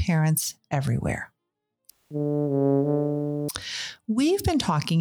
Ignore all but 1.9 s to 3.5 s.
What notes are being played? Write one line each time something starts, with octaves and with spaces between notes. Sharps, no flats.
D3
C#3
D3